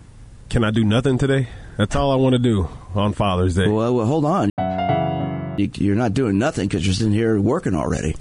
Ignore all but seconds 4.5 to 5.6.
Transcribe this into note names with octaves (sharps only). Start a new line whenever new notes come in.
F#2 E5 F#5
F5
C#3 E3 E5 F#5
F#2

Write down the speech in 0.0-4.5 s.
can I do nothing today? That's all I want to do on Father's Day. Well, well hold on.